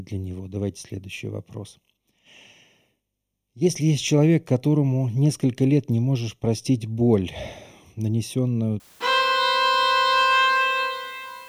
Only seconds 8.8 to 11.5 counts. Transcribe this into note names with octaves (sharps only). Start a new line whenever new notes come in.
B4 C5